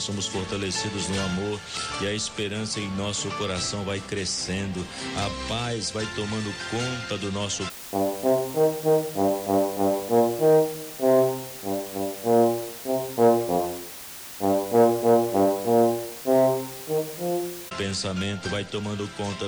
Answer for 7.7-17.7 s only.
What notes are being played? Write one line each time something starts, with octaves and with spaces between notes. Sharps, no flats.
G2
C3
D#3
D#3
G2
G2
G2
A#2
D#3
C3
G2
G2
A#2
C3
A#2
F2
G2
A#2
A#2
G2
A#2
C3
D#3
F3